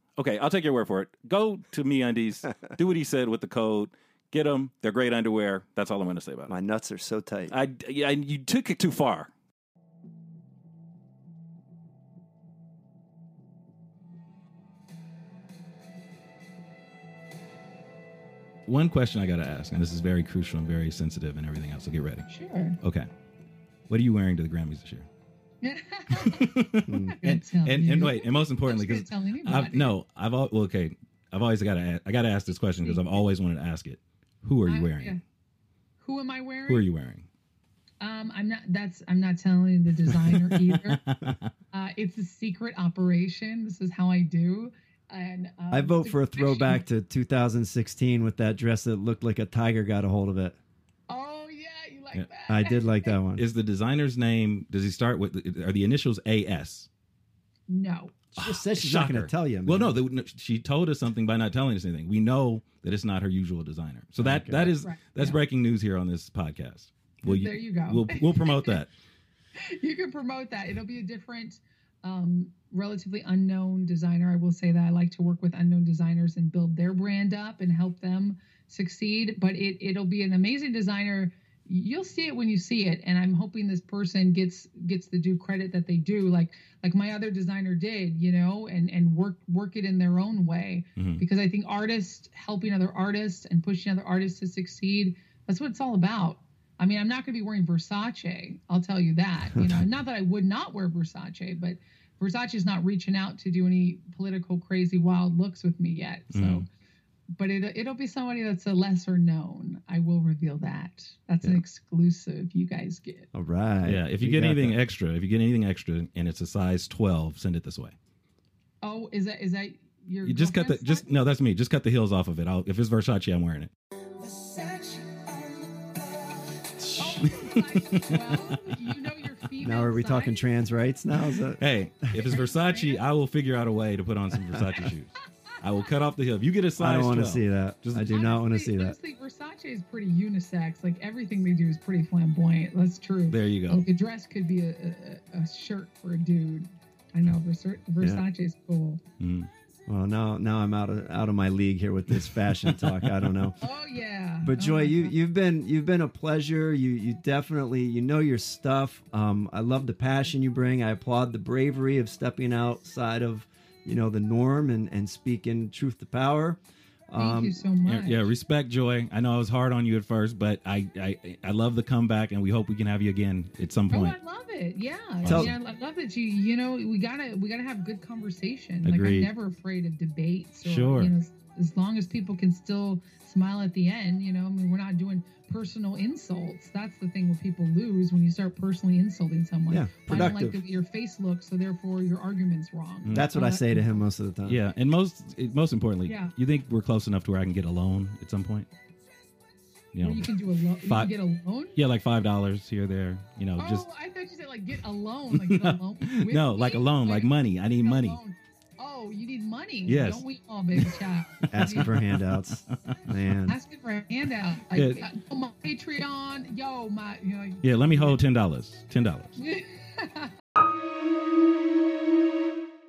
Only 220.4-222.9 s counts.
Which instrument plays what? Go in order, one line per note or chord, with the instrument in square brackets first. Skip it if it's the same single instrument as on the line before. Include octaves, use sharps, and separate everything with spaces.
[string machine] D#4 E4 C#5 [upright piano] D#6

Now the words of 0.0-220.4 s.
Okay, I'll take your word for it. Go to Me Undies, do what he said with the code, get them. They're great underwear. That's all I'm going to say about it. My nuts are so tight. I, yeah, you took it too far. One question I got to ask, and this is very crucial and very sensitive and everything else. So get ready. Sure. Okay. What are you wearing to the Grammys this year? and, And, and wait, and most importantly, because gonna tell anybody. no, I've al- well, okay, I've always got to I got to ask this question because I've always wanted to ask it. Who are you wearing? Who am I wearing? Who are you wearing? Um, I'm not. That's. I'm not telling the designer either. uh, it's a secret operation. This is how I do. And um, I vote for a throwback to 2016 with that dress that looked like a tiger got a hold of it. Oh yeah, you like Yeah. that? I did like that one. Is the designer's name? Does he start with? Are the initials AS? no. She just said she's not going to tell you. Well, no, the, she told us something by not telling us anything. We know that it's not her usual designer. So that that is Right. that's Yeah. breaking news here on this podcast. Well, There you go. We'll we'll promote that. you can promote that. It'll be a different, um, relatively unknown designer. I will say that I like to work with unknown designers and build their brand up and help them succeed. But it it'll be an amazing designer. You'll see it when you see it, and I'm hoping this person gets gets the due credit that they do, like like my other designer did, you know, and and work work it in their own way. Mm-hmm. Because I think artists helping other artists and pushing other artists to succeed, that's what it's all about. I mean, I'm not going to be wearing Versace. I'll tell you that. You know, not that I would not wear Versace, but Versace's not reaching out to do any political crazy wild looks with me yet. So, mm-hmm. but it, it'll be somebody that's a lesser known. I will reveal that. That's an exclusive you guys get. All right. Yeah, if you We get anything that. extra, if you get anything extra and it's a size 12, send it this way. Oh, is that is that your? You just cut the girlfriend's just no, that's me. Just cut the heels off of it. I'll, if it's Versace, I'm wearing it. Oh, well, you know your female. Now are we talking trans rights now? Is that Hey, if it's Versace, I will figure out a way to put on some Versace shoes. I will cut off the heel. If you get a size, I don't want to see that. Just- I do not want to Honestly- see that. Honestly, Versace is pretty unisex. Like everything they do is pretty flamboyant. That's true. There you go. Like a dress could be a, a, a shirt for a dude. I know Versa- Versace is cool. Mm-hmm. Well, now now I'm out of out of my league here with this fashion talk. I don't know. Oh yeah. But Oh, Joy, my you God. you've been you've been a pleasure. You you definitely you know your stuff. Um, I love the passion you bring. I applaud the bravery of stepping outside of you know the norm and and speaking truth to power. Thank um, you so Yeah, much. yeah, respect, Joy. I know I was hard on you at first, but I, I I love the comeback, and we hope we can have you again at some Oh, point. I love it. Yeah, Tell- I, I love that you. You know, we gotta we gotta have good conversation. Like Agreed. I'm never afraid of debates. Or, Sure. You know, as, as long as people can still smile at the end. You know, I mean, we're not doing personal insults. That's the thing where people lose when you start personally insulting someone. Yeah, I don't like productive. the your face looks, so therefore your argument's wrong. That's what I Uh, say to him most of the time. Yeah, and most most importantly, Yeah. you think we're close enough to where I can get a loan at some point? You know, Well, you can do a loan. You Five- can get a loan. yeah, like five dollars here, there. You know, Oh, just I thought you said like get a loan, like get a loan. with no, me? like a loan, like money. I need get a money. loan. Oh, you need money. Yes. Don't we all, baby child? Asking for handouts, man. asking for a handout. Like, Yeah. uh, my Patreon, yo, my, you know, Yeah, let me hold ten dollars. Ten dollars.